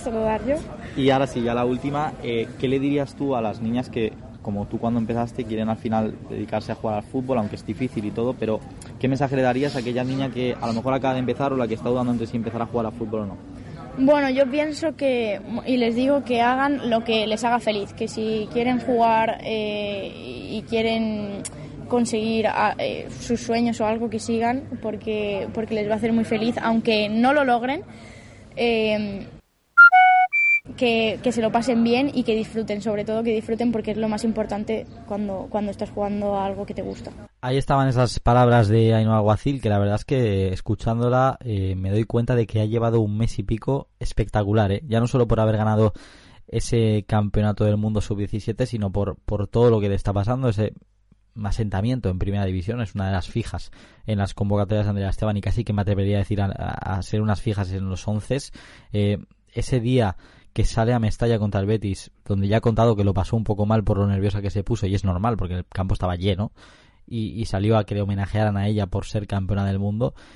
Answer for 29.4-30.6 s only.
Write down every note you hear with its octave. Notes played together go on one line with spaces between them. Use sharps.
F6
F#5
D7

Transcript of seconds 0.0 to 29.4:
saludar yo? Y ahora sí, ya la última, eh, ¿qué le dirías tú a las niñas que, como tú cuando empezaste, quieren al final dedicarse a jugar al fútbol, aunque es difícil y todo, pero ¿qué mensaje le darías a aquella niña que a lo mejor acaba de empezar o la que está dudando entre si empezar a jugar al fútbol o no? Bueno, yo pienso que, y les digo que hagan lo que les haga feliz, que si quieren jugar eh, y quieren conseguir eh, sus sueños o algo que sigan porque, porque les va a hacer muy feliz, aunque no lo logren, eh,